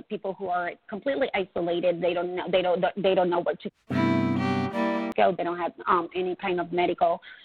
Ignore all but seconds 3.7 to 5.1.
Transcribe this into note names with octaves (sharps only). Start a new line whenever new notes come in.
G2 C3 A3 B3 E4
F#3 G4
G3 A#3 E4 D5